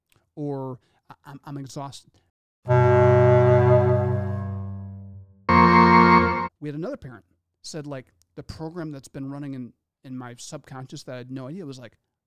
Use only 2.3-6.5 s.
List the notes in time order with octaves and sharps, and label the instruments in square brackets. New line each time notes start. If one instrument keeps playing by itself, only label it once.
[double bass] G2 [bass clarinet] B2
[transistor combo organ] F2 A#3 C5 C#6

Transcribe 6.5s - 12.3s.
We had another parent said like the program that's been running in, in my subconscious that I had no idea was like,